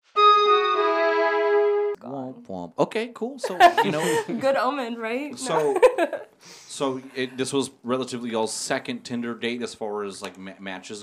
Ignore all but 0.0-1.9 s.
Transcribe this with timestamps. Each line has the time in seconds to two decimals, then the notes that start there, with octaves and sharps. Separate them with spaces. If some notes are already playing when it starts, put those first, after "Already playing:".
0.16 G#4 D#6
0.48 F#4
0.77 E4 G#4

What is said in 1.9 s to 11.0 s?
gone. Womp womp. Okay, cool. So you know, Good omen, right? So so it, this was relatively y'all's second Tinder date as far as like ma- matches